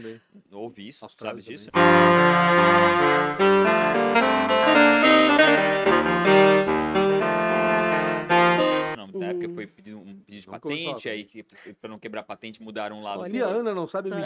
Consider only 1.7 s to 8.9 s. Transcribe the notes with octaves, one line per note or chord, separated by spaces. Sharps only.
G2 F3
D3
G2
D3
G2 G3
F3 A3
D3
G3 A#3
A#3
G2 A3 C4
A3 C4
D3 D#4
A#3 D4
D#2 C4 D#4
D4
D#4
D#3 A#3 D4
G3
D#2 G3
F3
F3
D#3 G3
D#2
G3
D#3
F3 A3
D#2
D#3
D#2 F3
C4 D#4
D#3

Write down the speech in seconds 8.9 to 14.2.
Não, na época foi pedido um pedido de não patente, aí que, para não quebrar patente mudaram um lado. Olha, a Ana não sabe mentir.